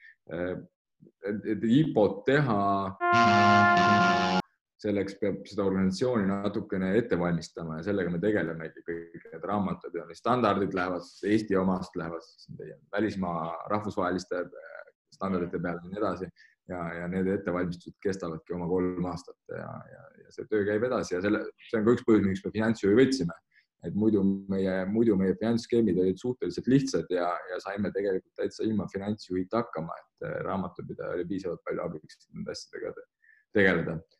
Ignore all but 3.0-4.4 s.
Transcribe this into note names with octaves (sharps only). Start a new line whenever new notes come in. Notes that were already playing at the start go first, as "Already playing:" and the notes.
Already playing: F4
A#2
G#2
F#2
G#2
F#2